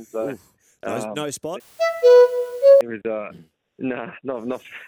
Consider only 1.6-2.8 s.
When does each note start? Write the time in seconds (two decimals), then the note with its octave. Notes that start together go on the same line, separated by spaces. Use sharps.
1.79 E5
2.02 B4
2.62 C#5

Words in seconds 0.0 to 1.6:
So No, no spot?